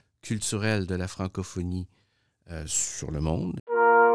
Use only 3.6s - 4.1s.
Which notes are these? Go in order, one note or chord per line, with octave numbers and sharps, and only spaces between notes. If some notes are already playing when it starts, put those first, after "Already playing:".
A#3 F4 A#4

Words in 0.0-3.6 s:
culturelle de la francophonie euh, sur le monde.